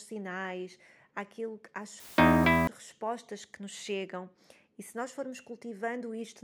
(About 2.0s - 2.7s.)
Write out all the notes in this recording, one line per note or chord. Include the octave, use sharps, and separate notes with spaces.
E2 D#4
E4